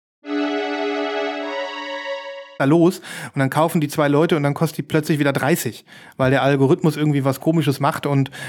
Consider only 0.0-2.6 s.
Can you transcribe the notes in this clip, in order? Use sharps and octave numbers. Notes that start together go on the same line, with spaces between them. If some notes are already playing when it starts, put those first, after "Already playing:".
D4 G#4 E5 F#5
C#5 A#5 B5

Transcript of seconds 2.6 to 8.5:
da los? Und dann kaufen die zwei Leute und dann kostet die plötzlich wieder 30, weil der Algorithmus irgendwie was Komisches macht und